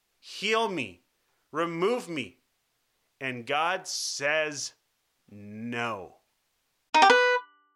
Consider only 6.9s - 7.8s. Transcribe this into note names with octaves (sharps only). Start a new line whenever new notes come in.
D#4
G4
B4